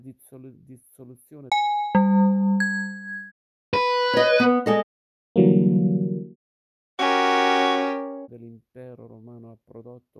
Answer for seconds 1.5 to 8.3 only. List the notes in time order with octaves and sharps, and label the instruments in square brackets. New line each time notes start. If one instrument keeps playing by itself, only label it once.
[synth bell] G#5
G3
G#6
[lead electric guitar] B4
[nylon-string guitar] C#5 D#5
B3
G#3 A4 D#5
[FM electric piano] D3 E3 F#3 G3 A#3
[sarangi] C#4 [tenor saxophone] F#4 [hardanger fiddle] G4 A#4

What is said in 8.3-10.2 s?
dell'impero romano ha prodotto